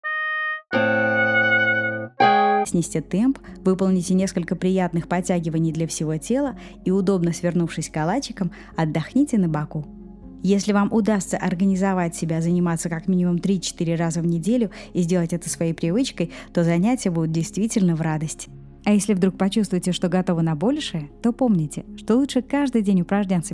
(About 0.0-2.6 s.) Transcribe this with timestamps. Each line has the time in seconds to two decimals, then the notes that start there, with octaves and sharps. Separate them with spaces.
0.05 D#5
0.73 A2 C4 F#5
2.20 G#3 G#4 C#5 G5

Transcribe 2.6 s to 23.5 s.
снизьте темп, выполните несколько приятных подтягиваний для всего тела и, удобно свернувшись калачиком, отдохните на боку. Если вам удастся организовать себя заниматься как минимум 3-4 раза в неделю и сделать это своей привычкой, то занятия будут действительно в радость. А если вдруг почувствуете, что готовы на большее, то помните, что лучше каждый день упражняться